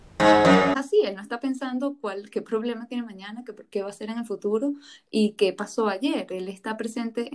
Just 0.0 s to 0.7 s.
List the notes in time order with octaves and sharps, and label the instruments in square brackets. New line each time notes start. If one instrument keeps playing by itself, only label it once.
[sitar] G#2
F#2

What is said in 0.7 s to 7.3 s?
así, él no está pensando cuál, qué problema tiene mañana, qué, qué va a hacer en el futuro y qué pasó ayer. Él está presente